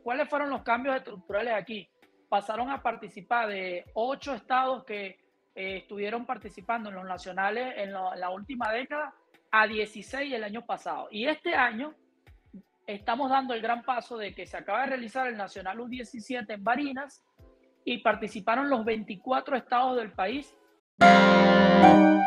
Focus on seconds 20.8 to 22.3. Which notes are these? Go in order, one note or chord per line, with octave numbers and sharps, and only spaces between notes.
F2 G3 F5
D#4 F#5 G5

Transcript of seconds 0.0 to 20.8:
¿Cuáles fueron los cambios estructurales aquí? Pasaron a participar de ocho estados que eh, estuvieron participando en los nacionales en, en la última década a 16 el año pasado. Y este año estamos dando el gran paso de que se acaba de realizar el Nacional U17 en Barinas y participaron los 24 estados del país,